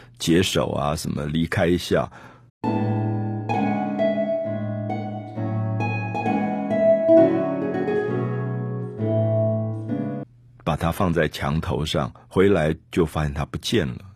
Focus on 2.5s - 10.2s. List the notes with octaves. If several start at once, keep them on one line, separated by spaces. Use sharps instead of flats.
A2 G#3 B3 D4 A5
G#5
D3 G#3 C#4 F#5
E5
A2 G#3 D4
F#5
A2 F#3 C#4
G#5
G#5
E3 G#3 C#4 F#5
E5
E4
D3 F#3 C#4 F#4
G#4
F#4
G#4
B2 F#3 A3 C#4
A2 E3 A3 D4
C#3 G#3 B3 D4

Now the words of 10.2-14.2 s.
把它放在墙头上，回来就发现她不见了，